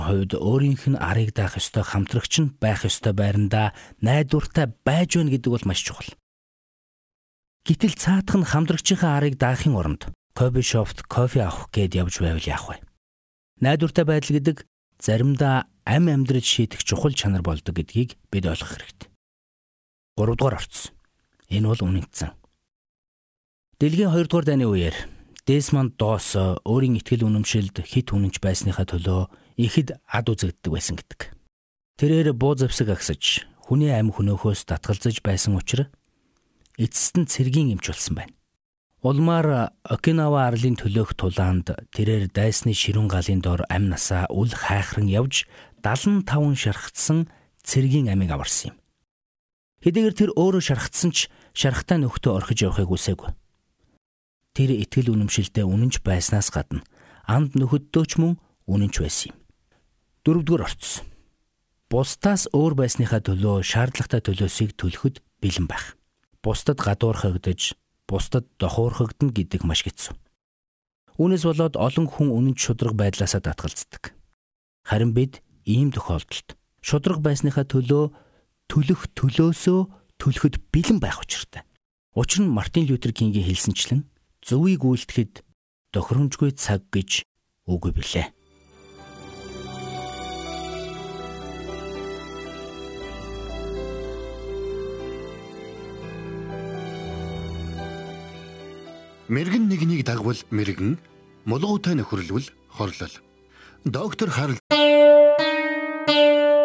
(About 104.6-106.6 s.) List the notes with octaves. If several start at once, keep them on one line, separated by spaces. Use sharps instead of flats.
D4
D#4
D4